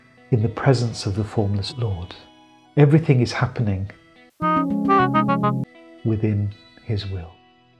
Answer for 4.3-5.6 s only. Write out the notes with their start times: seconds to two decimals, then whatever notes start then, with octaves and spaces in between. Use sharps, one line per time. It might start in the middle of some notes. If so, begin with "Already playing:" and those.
4.42 F3 D#4
4.56 C#4
4.70 G#3
4.85 C#4 G4
4.99 C3 F#4
5.15 G#3 D#4
5.28 F3 C#4
5.43 C3 G#3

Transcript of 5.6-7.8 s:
within His will.